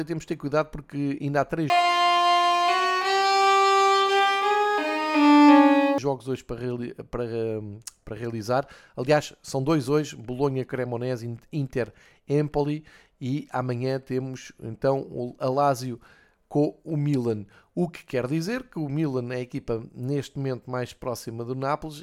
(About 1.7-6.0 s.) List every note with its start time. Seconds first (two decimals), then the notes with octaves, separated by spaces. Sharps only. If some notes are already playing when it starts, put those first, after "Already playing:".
Already playing: F4
2.68 F#4
3.03 G4
4.08 G4
4.43 G#4
4.78 D#4
5.14 D4
5.48 C#4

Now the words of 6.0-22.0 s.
jogos hoje para, reali para, um, para realizar. Aliás, são dois hoje: Bolonha, Cremonese, Inter, Empoli. E amanhã temos então o Alásio com o Milan. O que quer dizer que o Milan é a equipa neste momento mais próxima do Nápoles